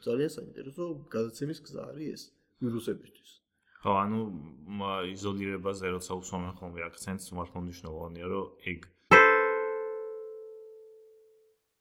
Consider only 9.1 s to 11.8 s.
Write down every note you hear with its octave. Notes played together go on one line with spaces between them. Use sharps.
A4 B4 C5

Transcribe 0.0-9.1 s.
ძალიან საინტერესო გადაცემის გზა არის ეს ვირუსებისთვის. ხო, ანუ იზოლირებაზე როცა უსვამენ ხოლმე აქცენტს, მართლა მნიშვნელოვანია, რომ ეგ